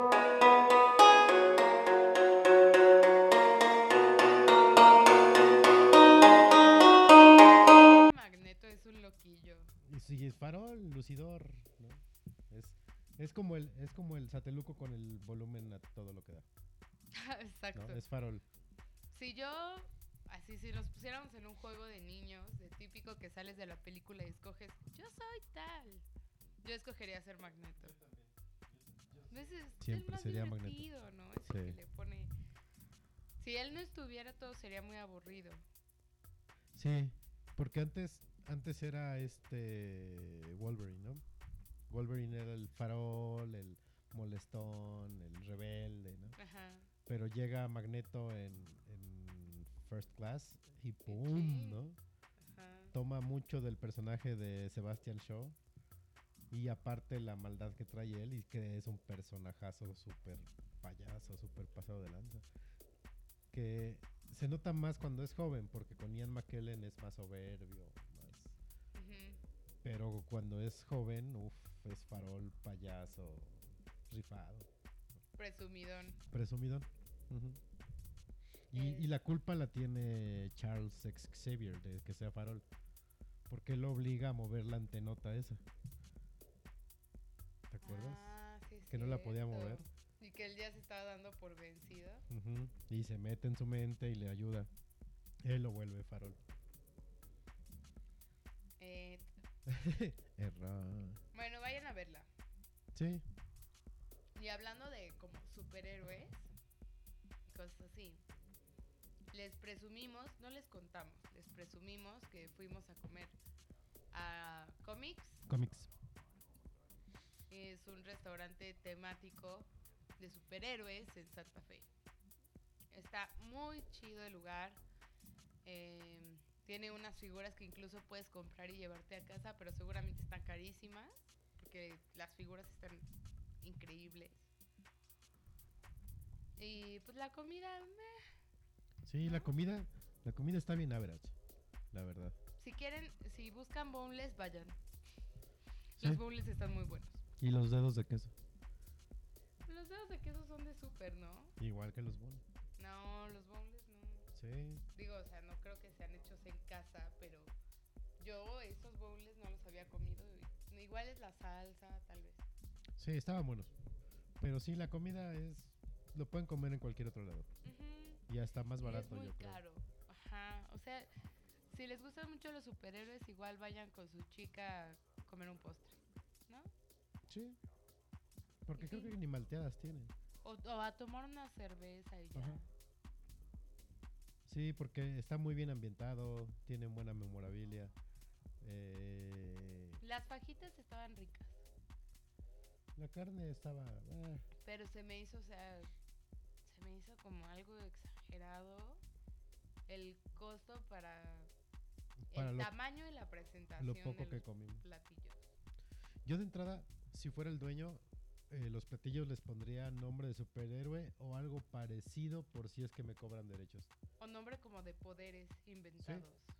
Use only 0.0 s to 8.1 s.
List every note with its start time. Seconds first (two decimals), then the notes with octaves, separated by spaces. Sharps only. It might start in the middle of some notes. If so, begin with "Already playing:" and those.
Already playing: B3
0.12 G#3
0.41 B3
0.70 B3
0.99 G#4
1.29 F#3
1.58 A#3
1.86 F#3
2.15 F#3
2.45 F#3
2.74 F#3
3.03 F#3
3.32 A#3
3.61 A#3
3.90 B2
4.19 B2
4.48 A#3
4.77 A#3
5.06 B2
5.35 B2
5.64 B2
5.93 D#4
6.22 G#3
6.51 D#4
6.80 F#4
7.09 D#4
7.38 G#3
7.67 D#4